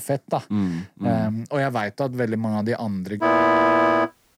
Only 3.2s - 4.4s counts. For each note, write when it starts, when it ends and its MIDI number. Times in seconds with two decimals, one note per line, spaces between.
3.21 4.04 46
3.21 4.04 59
3.21 4.04 64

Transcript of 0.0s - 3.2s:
fett, da. Mm. Mm. Um, og jeg veit at veldig mange av de andre